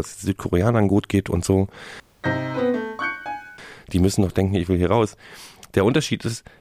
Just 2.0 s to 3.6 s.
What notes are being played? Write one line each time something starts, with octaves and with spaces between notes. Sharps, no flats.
C3 D#4 G6 A#6
B3 C4 B4
A3
C#6 F#6 G6 C#7
G#5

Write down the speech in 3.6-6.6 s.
Die müssen doch denken, ich will hier raus. Der Unterschied ist,